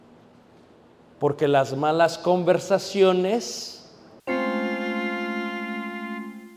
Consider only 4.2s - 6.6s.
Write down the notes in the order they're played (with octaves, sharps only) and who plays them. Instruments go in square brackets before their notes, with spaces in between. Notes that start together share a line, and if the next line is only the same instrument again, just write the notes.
[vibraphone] G#3 A3 C#4 [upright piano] C4 [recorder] F4